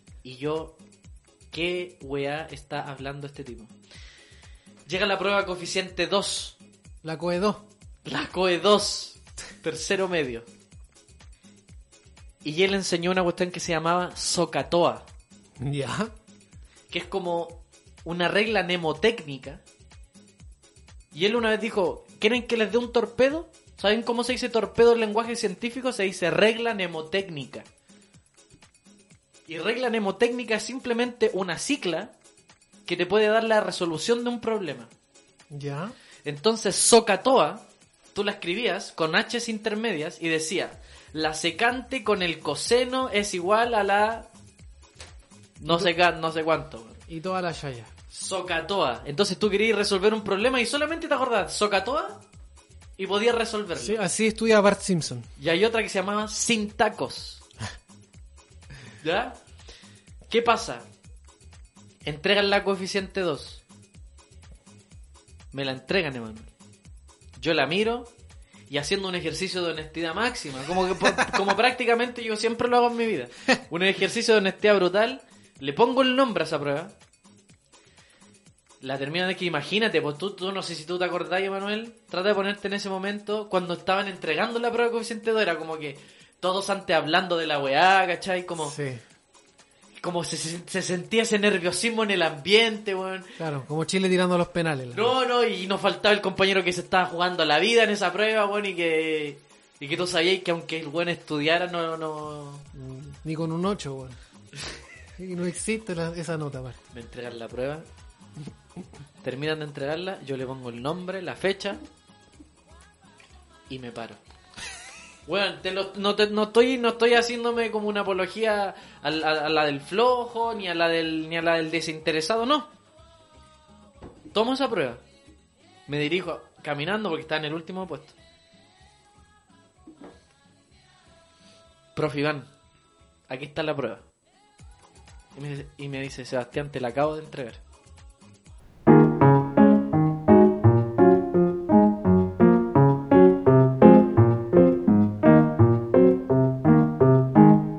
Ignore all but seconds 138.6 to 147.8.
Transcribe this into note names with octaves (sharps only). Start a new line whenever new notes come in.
D#3 A#3 F4 G#4
C#3
G#3 C#4
D#3
G#3 D#4 F#4
A#2
F#3 C#4 F4
F3
G#3 D#4
F#2
F3 A#3
C#3
F#3 C#4
C3
F3 G#3 C4
A#2
F3 C4
G#2
D#3 A#3 D#4
A#2
F#3 C4
C3
D#3 A#3
C3
D#3 G#3